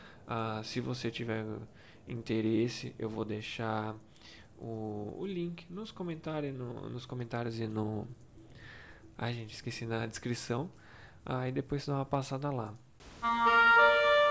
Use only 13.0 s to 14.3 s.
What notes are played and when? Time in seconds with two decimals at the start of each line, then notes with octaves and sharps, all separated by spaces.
13.23 A#3
13.46 A#4
13.78 D5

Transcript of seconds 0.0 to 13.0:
Ah, se você tiver interesse, eu vou deixar o, o link nos comentários, no, nos comentários e no. Ai, gente, esqueci na descrição. Aí ah, depois dá uma passada lá.